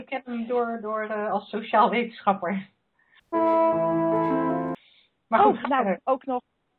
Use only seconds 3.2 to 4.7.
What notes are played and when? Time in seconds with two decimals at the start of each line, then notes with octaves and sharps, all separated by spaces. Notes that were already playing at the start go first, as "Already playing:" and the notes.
3.34 A3 E4
3.53 A3
3.72 E3 E4
3.92 E3
4.12 A4
4.30 C4
4.50 F4